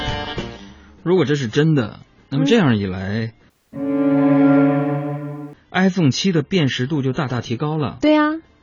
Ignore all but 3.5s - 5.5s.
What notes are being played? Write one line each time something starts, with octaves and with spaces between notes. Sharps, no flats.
D3 C#4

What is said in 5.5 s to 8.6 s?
iPhone 七的辨识度就大大提高了。对呀，